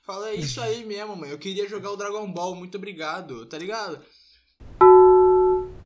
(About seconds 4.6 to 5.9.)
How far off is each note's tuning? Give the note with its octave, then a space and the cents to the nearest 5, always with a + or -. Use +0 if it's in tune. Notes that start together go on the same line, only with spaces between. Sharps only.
F#4 +0 A5 -15 E6 +20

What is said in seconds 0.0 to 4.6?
Fala, é isso aí mesmo, mãe. Eu queria jogar o Dragon Ball, muito obrigado, tá ligado?